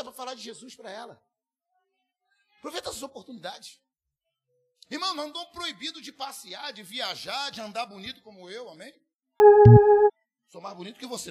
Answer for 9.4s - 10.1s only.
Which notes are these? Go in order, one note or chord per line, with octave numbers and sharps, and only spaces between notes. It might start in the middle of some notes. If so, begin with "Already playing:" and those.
Already playing: G#4
A#2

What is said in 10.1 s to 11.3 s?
Sou mais bonito que você,